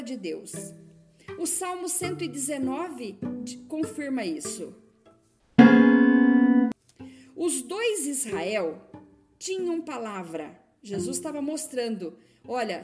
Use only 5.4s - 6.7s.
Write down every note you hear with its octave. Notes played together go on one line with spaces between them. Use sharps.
A#3 B3 C#4 G#4 C5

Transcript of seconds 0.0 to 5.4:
de Deus. O Salmo 119 confirma isso.